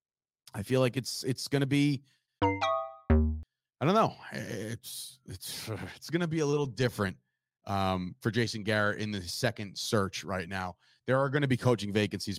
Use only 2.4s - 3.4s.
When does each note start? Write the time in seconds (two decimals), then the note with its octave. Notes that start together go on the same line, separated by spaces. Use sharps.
2.42 G2 A#5 C7
2.61 E5 G5 C#6 D#6
3.10 D#2